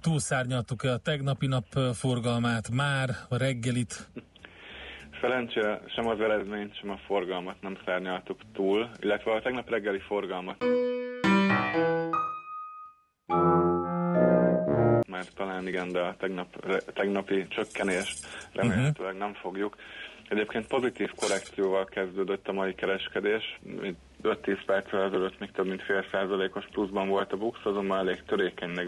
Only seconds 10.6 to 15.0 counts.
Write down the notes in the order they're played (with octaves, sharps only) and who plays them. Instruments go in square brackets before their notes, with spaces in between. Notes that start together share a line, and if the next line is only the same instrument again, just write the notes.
[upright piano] B3
G3
B1
E3
D#6
[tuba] F2 [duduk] E3 [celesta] G#5 D6 E6
[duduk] F3
[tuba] B1 [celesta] D#5
[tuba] D2 [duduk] A#2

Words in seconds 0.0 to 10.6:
Túlszárnyaltuk-e a tegnapi nap forgalmát már, a reggelit? Szerencsére sem az eredményt, sem a forgalmat nem szárnyaltuk túl, illetve a tegnap reggeli forgalmat